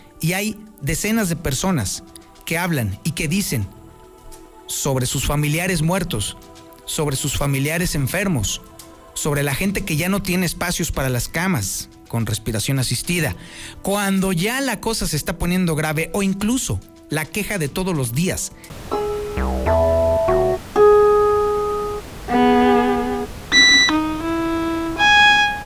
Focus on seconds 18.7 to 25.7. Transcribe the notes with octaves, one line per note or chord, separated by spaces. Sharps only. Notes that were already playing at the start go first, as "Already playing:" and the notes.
G#4 E6
C2
E2 E5 A5 B5
D#1 F#4
G#4
B3 G#4
B6
D#4
E4
G#5